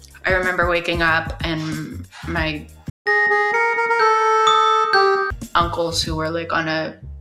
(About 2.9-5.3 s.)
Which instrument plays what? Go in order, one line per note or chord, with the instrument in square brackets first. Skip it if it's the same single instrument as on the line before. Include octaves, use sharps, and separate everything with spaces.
[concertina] G#4 [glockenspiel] A#6
[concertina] G#4
[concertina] A#4 [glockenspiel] C#7
[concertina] A#4
A#4
[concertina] A4 [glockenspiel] G6
[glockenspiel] D#6
[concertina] G4 [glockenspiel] G6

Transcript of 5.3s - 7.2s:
uncles who were like on a